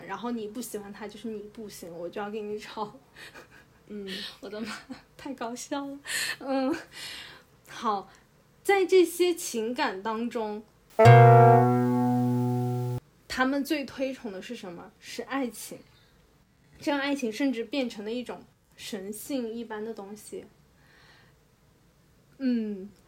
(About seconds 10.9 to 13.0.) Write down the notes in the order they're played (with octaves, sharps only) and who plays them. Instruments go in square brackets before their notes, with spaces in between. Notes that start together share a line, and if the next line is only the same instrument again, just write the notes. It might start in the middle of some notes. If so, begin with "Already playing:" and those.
[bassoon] A3
[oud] B2 [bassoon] A#3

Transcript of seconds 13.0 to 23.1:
他们最推崇的是什么？是爱情。这样爱情甚至变成了一种神性一般的东西。嗯，